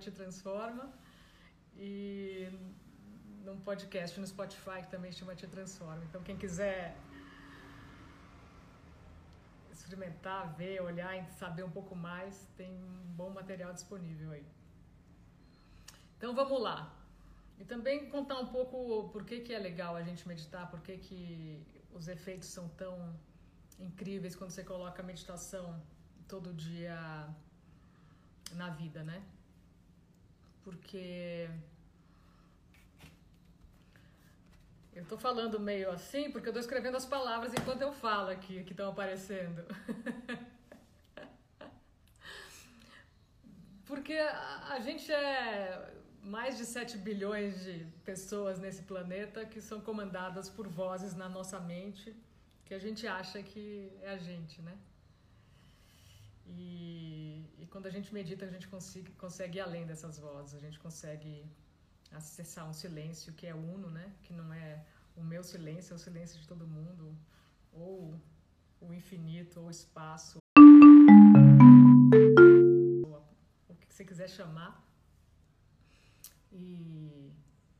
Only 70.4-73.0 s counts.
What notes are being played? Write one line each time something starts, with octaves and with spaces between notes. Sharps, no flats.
D4
D4
G#3
C#3
B3
B3
A4
F4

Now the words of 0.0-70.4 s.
Te Transforma. E num podcast no Spotify que também chama Te Transforma. Então quem quiser experimentar, ver, olhar e saber um pouco mais, tem um bom material disponível aí. Então vamos lá. E também contar um pouco por que, que é legal a gente meditar, por que, que os efeitos são tão incríveis quando você coloca a meditação todo dia na vida, né? Porque eu tô falando meio assim porque eu tô escrevendo as palavras enquanto eu falo aqui, que estão aparecendo. porque a gente é mais de 7 bilhões de pessoas nesse planeta que são comandadas por vozes na nossa mente que a gente acha que é a gente, né? E, e quando a gente medita, a gente consegue, consegue ir além dessas vozes, a gente consegue acessar um silêncio que é uno, né? Que não é o meu silêncio, é o silêncio de todo mundo, ou o infinito, ou o espaço,